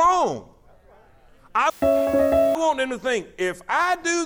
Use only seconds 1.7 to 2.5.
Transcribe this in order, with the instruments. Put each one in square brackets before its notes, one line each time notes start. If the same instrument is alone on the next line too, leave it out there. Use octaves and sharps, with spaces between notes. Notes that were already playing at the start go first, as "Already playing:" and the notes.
[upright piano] C#4 [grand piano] E5
[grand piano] C#5
[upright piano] C#4
[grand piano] D#5
E5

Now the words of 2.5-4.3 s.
want them to think, if I do